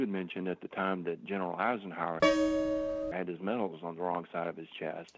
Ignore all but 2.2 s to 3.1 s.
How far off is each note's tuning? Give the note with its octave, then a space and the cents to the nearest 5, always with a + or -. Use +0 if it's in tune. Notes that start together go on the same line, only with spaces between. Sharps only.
D#4 +15 C#5 +20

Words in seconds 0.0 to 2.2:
had mentioned at the time that General Eisenhower